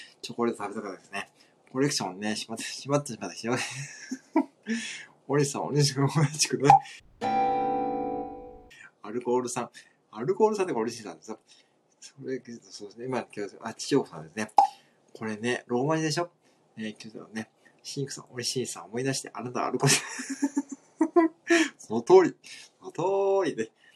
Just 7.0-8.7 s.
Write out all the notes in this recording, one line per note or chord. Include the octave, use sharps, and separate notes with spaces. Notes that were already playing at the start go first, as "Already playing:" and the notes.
A#2 D3 A3 B3 C#4 G5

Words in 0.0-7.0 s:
チョコレート食べたかったですね。コレクションね、しまって、しまってしまって、しまって。おりさん、おりしくん、同じくね、